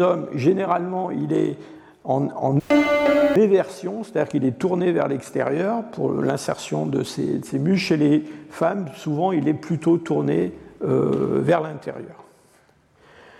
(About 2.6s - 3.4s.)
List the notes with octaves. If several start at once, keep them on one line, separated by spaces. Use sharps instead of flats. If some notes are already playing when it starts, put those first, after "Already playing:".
D4
C#4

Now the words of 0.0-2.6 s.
hommes, généralement, il est en,